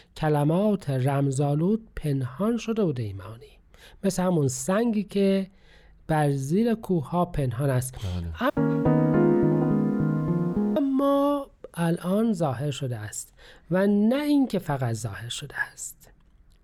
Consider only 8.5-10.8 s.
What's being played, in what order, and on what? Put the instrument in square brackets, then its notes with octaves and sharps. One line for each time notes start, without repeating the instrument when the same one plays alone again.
[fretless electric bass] D#3 [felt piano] A#3 C#4
[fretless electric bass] D#3 [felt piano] B3 D#4
[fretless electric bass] G#3 [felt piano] C#4 F4
[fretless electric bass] D#3 [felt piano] D#4
[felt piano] C#4
B3 D#4
[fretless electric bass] G#3
D#3
F3
G#3